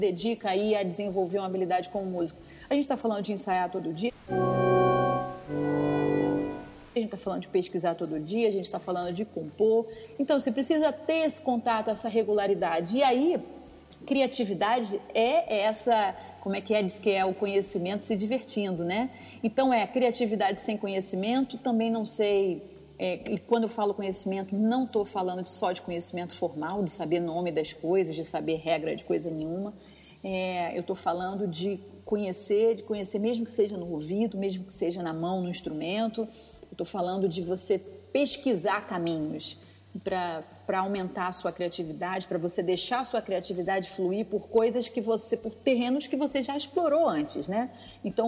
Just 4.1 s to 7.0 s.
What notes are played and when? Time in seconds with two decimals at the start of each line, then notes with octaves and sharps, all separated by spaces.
4.30 C2 B2 C4 F#4 C#5 G5
5.49 G1 C2 D3 B4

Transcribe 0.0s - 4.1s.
dedica aí a desenvolver uma habilidade como músico. A gente está falando de ensaiar todo dia,